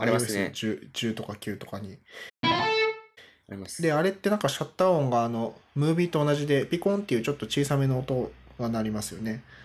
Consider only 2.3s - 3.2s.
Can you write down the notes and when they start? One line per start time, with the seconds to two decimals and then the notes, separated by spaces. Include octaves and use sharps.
2.44 E4
2.52 F4
2.60 A4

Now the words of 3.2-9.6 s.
あります。で、あれってなんかシャッター音があの、ムービーと同じで、ピコンっていうちょっと小さめの音が鳴りますよね。